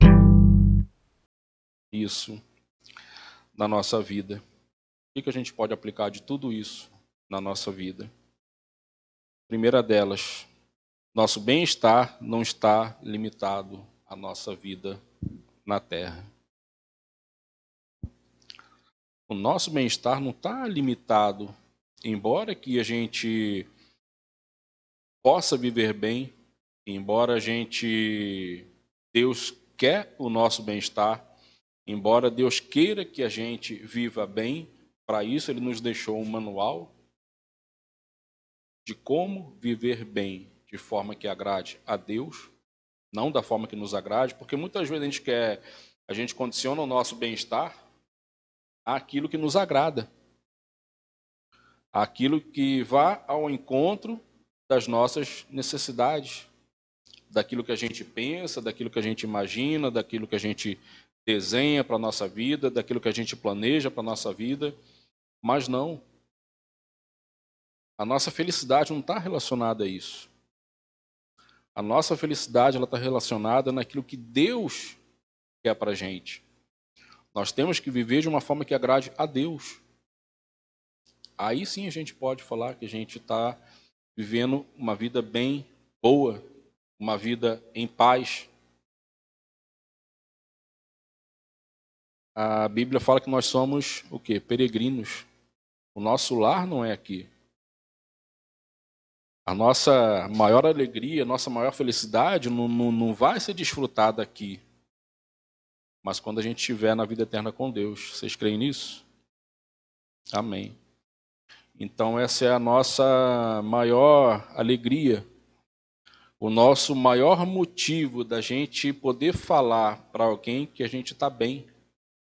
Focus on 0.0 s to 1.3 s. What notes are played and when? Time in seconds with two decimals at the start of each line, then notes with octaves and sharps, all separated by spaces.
0.01 G1 E3 G3